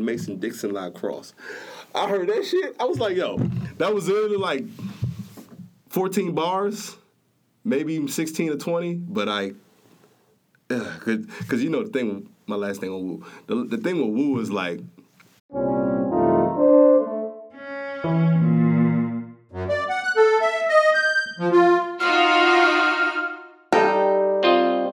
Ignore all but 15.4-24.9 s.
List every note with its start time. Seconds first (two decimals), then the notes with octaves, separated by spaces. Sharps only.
15.53 C2 A#2 G3 C4 C#4
16.10 C2 F#2 E3 A3 D#4 F4
16.56 D4 C5
16.98 A3
17.55 C#4
18.04 E3
18.39 A#2
19.52 F#2
19.69 D5
19.89 F#5
20.04 F#6
20.16 A4
20.41 E5
20.69 D#5
20.94 G6
21.39 F3
21.52 F4
22.00 D#4 F4 F#4 F6
23.72 G3 D#4 G4 A4 G5
24.43 C4 F4 D#5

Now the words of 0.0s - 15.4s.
Mason Dixon line cross. I heard that shit. I was like, yo, that was literally like 14 bars, maybe 16 or 20, but I because you know the thing, my last thing on Wu. The, the thing with Wu is like,